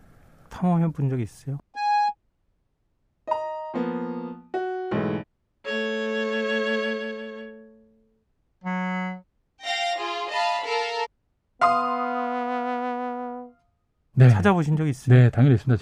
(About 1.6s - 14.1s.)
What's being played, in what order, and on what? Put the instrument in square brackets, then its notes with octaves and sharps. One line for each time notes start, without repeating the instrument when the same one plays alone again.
[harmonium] G#5
[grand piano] D#5 A#5
F3 A#3 B3
F#4
B1 G#2 E3 G#3 A3
[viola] A3 C#5
[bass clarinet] F#3
[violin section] F5 G5 A#6
F4 G#4
D#5 F5 A5 B5
A4 A#4 F5
[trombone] B3 [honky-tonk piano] F5 C6 D#6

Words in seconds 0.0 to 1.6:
탐험해 본 적이 있어요?